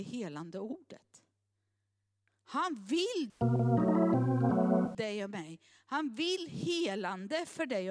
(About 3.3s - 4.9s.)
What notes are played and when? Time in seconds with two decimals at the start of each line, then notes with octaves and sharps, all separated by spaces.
3.41 B2 A#3
3.59 A#3
3.77 F#3 A3 D#4
3.88 D#4
3.95 E4
4.13 B2 C4
4.41 A#3
4.49 F#3 A3 B3